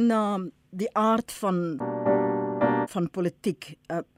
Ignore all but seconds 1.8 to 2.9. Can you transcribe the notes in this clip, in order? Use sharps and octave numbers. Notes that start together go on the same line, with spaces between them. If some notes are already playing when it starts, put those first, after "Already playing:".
Already playing: B2 G3 A#3 D4
B2 G3 A#3 D4
B2 G3 A#3 D4